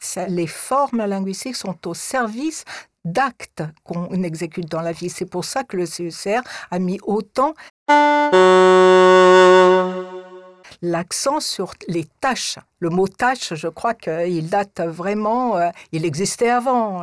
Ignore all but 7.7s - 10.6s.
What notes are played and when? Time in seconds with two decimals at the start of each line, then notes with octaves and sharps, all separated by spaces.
7.89 D4
8.32 F#3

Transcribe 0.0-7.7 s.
les formes linguistiques sont au service d'actes qu'on exécute dans la vie. C'est pour ça que le CECR a mis autant